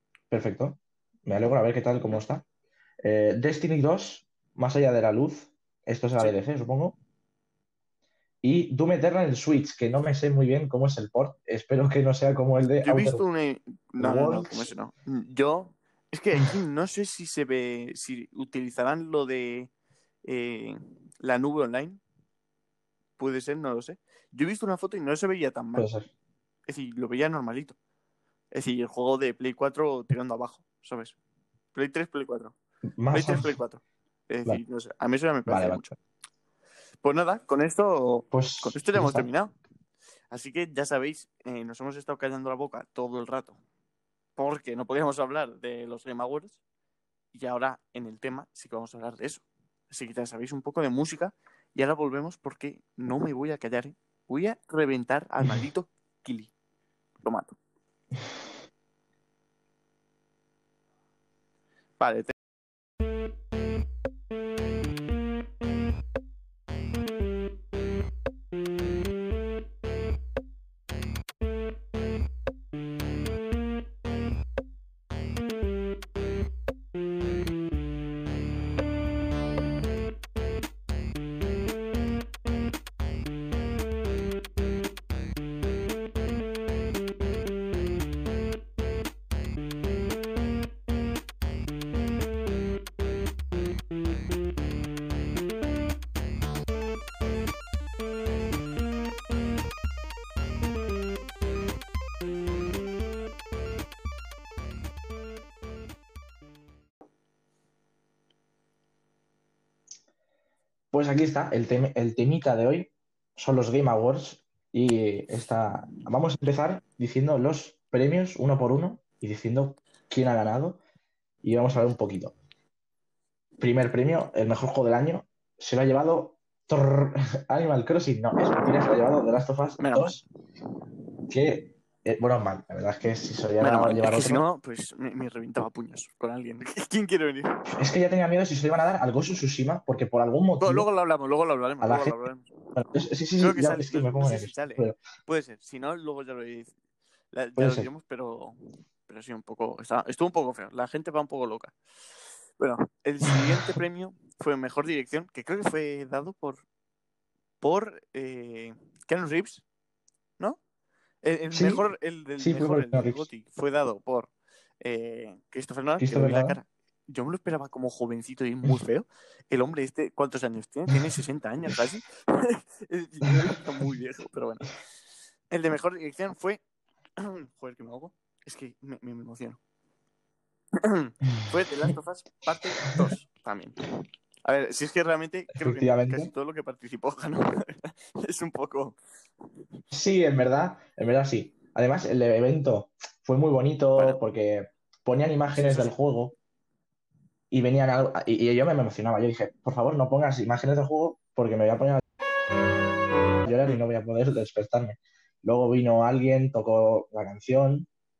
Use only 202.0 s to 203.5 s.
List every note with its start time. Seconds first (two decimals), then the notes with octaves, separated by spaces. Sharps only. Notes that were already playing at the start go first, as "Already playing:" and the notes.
202.19 C#5
202.49 G2 E3 G3 C#5
203.09 F#2 D3 F#3 B4